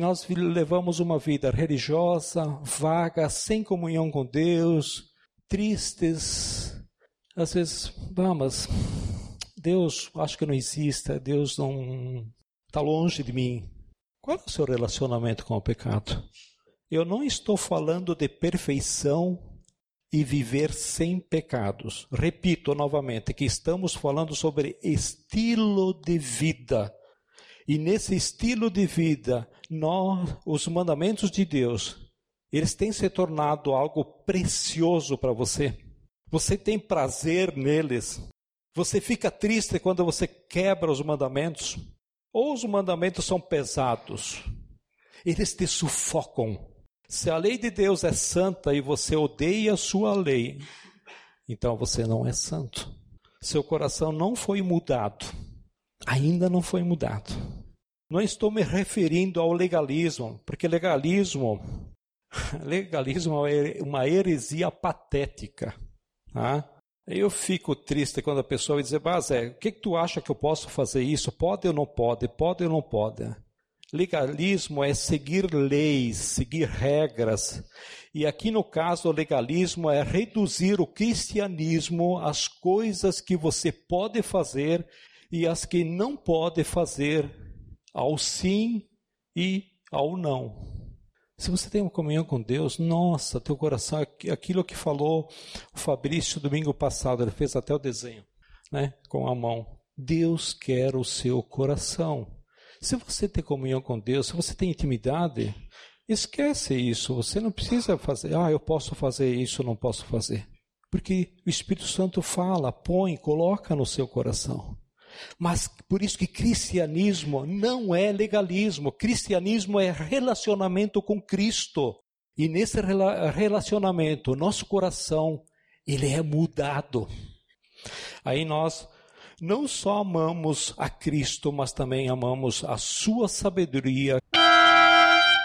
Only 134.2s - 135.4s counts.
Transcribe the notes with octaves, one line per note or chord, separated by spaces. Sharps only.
E4 F5 G5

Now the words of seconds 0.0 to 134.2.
nós levamos uma vida religiosa, vaga, sem comunhão com Deus, tristes. Às vezes, vamos, Deus acho que não existe, Deus não está longe de mim. Qual é o seu relacionamento com o pecado? Eu não estou falando de perfeição e viver sem pecados. Repito novamente que estamos falando sobre estilo de vida. E nesse estilo de vida, nós, os mandamentos de Deus, eles têm se tornado algo precioso para você. Você tem prazer neles. Você fica triste quando você quebra os mandamentos. Ou os mandamentos são pesados. Eles te sufocam. Se a lei de Deus é santa e você odeia a sua lei, então você não é santo. Seu coração não foi mudado. Ainda não foi mudado. Não estou me referindo ao legalismo, porque legalismo, legalismo é uma heresia patética. Tá? Eu fico triste quando a pessoa diz, mas o que, que tu acha que eu posso fazer isso? Pode ou não pode? Pode ou não pode? Legalismo é seguir leis, seguir regras. E aqui no caso, o legalismo é reduzir o cristianismo às coisas que você pode fazer e as que não pode fazer, ao sim e ao não. Se você tem uma comunhão com Deus, nossa, teu coração, aquilo que falou o Fabrício domingo passado, ele fez até o desenho, né, com a mão. Deus quer o seu coração. Se você tem comunhão com Deus, se você tem intimidade, esquece isso. Você não precisa fazer, ah, eu posso fazer isso, não posso fazer. Porque o Espírito Santo fala, põe, coloca no seu coração. Mas por isso que cristianismo não é legalismo. Cristianismo é relacionamento com Cristo. E nesse relacionamento, nosso coração, ele é mudado. Aí nós não só amamos a Cristo, mas também amamos a sua sabedoria